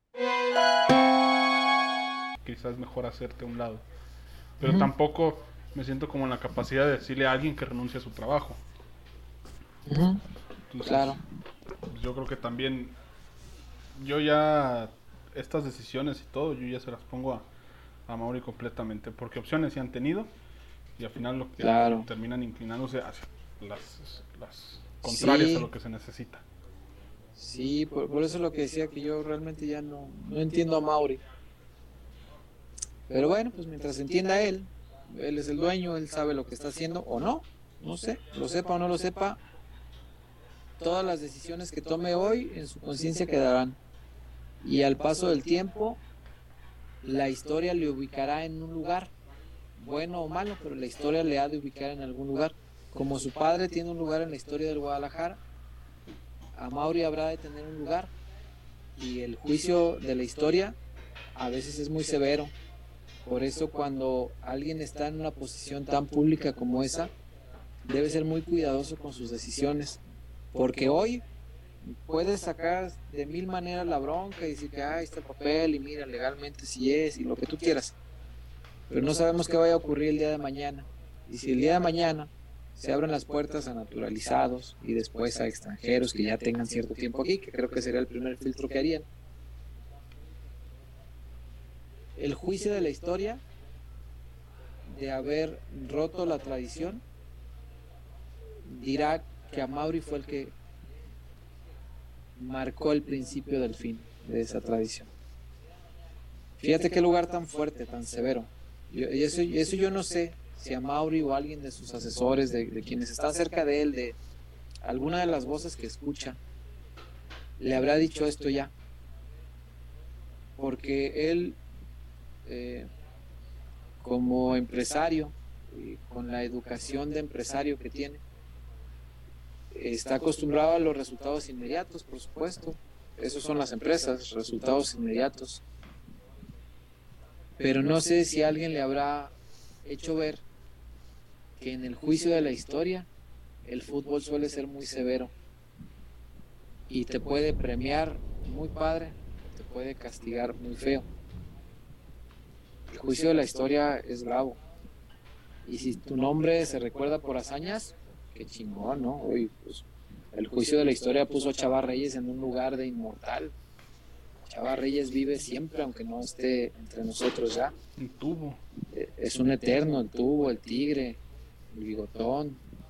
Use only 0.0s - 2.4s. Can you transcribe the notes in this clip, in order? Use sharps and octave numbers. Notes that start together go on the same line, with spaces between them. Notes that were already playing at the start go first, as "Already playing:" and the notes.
B3 B4 C5
E5 F5 G#5 B5 F#6
C4 F#5 G#5 C#6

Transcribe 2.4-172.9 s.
quizás mejor hacerte a un lado. Pero tampoco me siento como en la capacidad de decirle a alguien que renuncie a su trabajo. claro. Pues yo creo que también yo ya estas decisiones y todo, yo ya se las pongo a, a Mauri completamente, porque opciones se han tenido y al final lo que terminan inclinándose hacia las, las contrarias a lo que se necesita. Sí, por, eso es lo que decía que yo realmente ya no, no entiendo a Mauri. Pero bueno, pues mientras entienda él, él es el dueño, él sabe lo que está haciendo o no, no sé, lo sepa o no lo sepa, todas las decisiones que tome hoy en su conciencia quedarán. Y al paso del tiempo, la historia le ubicará en un lugar, bueno o malo, pero la historia le ha de ubicar en algún lugar. Como su padre tiene un lugar en la historia del Guadalajara, a Mauri habrá de tener un lugar. Y el juicio de la historia a veces es muy severo. Por eso cuando alguien está en una posición tan pública como esa, debe ser muy cuidadoso con sus decisiones porque hoy puedes sacar de mil maneras la bronca y decir que ah, está el papel y mira legalmente si es y lo que tú quieras. Pero no sabemos qué vaya a ocurrir el día de mañana. Y si el día de mañana se abren las puertas a naturalizados y después a extranjeros que ya tengan cierto tiempo aquí, que creo que sería el primer filtro que harían. El juicio de la historia de haber roto la tradición dirá que a Mauri fue el que marcó el principio del fin de esa tradición. Fíjate qué lugar tan fuerte, tan severo. y eso, eso, yo no sé si a Mauri o alguien de sus asesores, de, quienes están cerca de él, de, alguna de las voces que escucha le habrá dicho esto ya. Porque él, eh, como empresario, con la educación de empresario que tiene, está acostumbrado a los resultados inmediatos, por supuesto. Esos son las empresas, resultados inmediatos. Pero no sé si alguien le habrá hecho ver que en el juicio de la historia el fútbol suele ser muy severo y te puede premiar muy padre, te puede castigar muy feo. El juicio de la historia es bravo. Y si tu nombre se recuerda por hazañas, qué chingón, ¿no? Hoy, pues, el juicio de la historia puso a Chava Reyes en un lugar de inmortal. Chava Reyes vive siempre, aunque no esté entre nosotros ya. Un tubo. Eh, es un eterno, el tubo, el tigre, el bigotón.